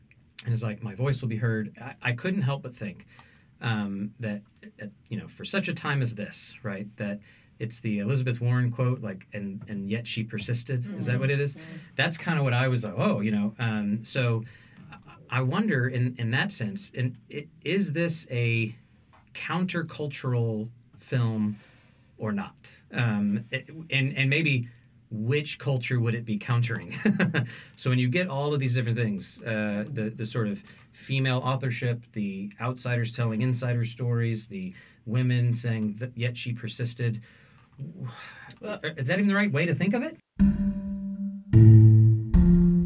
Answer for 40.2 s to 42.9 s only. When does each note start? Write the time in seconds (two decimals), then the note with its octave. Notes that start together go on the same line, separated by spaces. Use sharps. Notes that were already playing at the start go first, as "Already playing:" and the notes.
40.39 G3
41.53 A2
42.34 F3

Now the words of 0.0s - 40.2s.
and it's like, "My voice will be heard." I, I couldn't help but think um, that, uh, you know, for such a time as this, right? That it's the Elizabeth Warren quote, like, and and yet she persisted. Is that Mhm. what it is? That's kind of what I was like. Oh, you know. Um, so I- wonder, in in that sense, and i- is this a countercultural film or not? Um, it- and and maybe which culture would it be countering? so when you get all of these different things, uh, the the sort of female authorship, the outsiders telling insider stories, the women saying that yet she persisted. Well- is that even the right way to think of it?